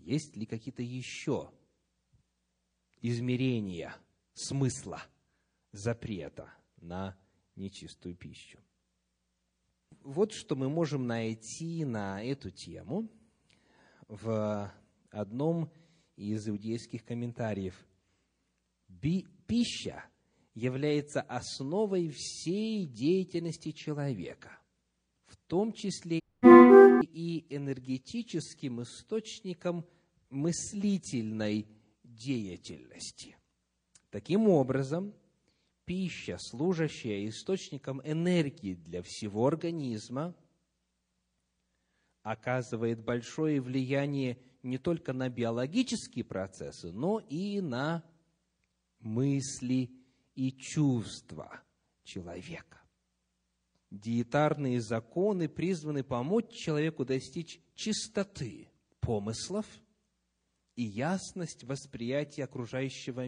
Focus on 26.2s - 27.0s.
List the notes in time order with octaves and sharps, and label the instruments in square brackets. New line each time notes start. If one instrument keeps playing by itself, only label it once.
[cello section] B3 [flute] F4
[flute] G4